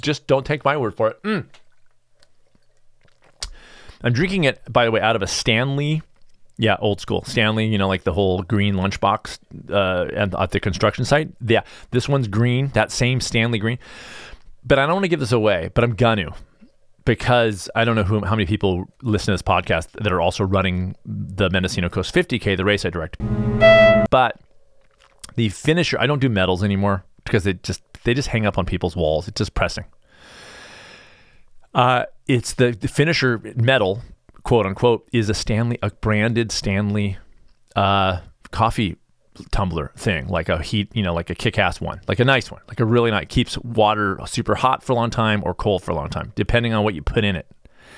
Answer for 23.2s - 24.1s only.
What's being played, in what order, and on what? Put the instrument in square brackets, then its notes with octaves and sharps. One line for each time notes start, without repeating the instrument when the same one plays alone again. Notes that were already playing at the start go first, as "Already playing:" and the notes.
Already playing: [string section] B1 A2 G#3
[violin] E5